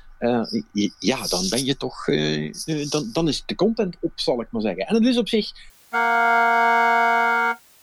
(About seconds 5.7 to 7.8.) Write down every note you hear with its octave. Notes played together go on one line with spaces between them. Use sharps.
A#3 F5 F#5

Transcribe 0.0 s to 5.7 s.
Uh, ja, dan ben je toch. Uh, dan, dan is de content op, zal ik maar zeggen. En het is op zich